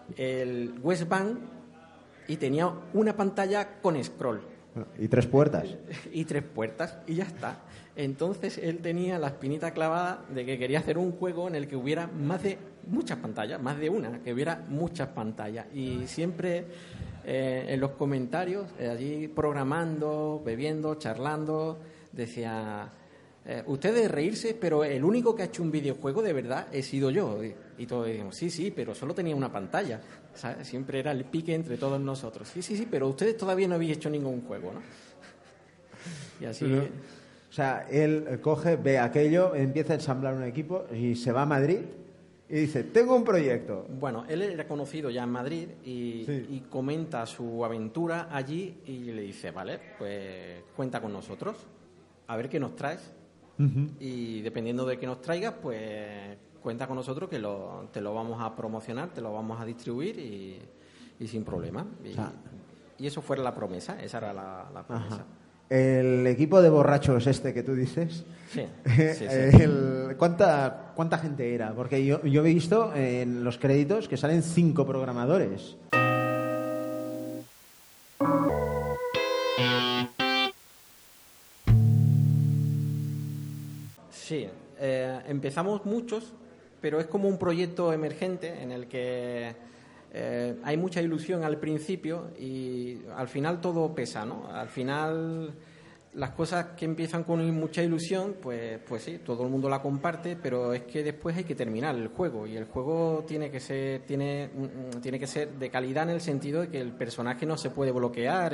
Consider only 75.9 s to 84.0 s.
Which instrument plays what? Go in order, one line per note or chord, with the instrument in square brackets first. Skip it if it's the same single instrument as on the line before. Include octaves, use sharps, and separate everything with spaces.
[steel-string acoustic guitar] B2 C4 D#4 [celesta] D#6 A#6 E7
[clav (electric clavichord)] B2 E3 [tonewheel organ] C#4 D4 C#5
[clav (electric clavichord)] D2 [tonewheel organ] B4
[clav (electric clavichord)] E4 G#4 E5 [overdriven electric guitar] C5
[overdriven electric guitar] B2
[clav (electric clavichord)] C4 [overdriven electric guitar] G4
[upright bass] A2 D3